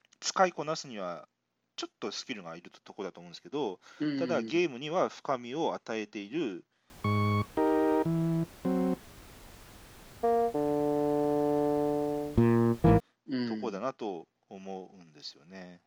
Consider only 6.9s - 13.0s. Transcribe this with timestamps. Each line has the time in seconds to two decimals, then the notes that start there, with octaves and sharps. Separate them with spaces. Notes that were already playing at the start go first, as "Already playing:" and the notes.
7.04 G#2 C#6
7.57 D#4 G4 A#4
8.05 E3
8.65 F#3 C4
10.23 A#3
10.55 D3
12.38 A#2
12.84 A1 G#2 E3 A#3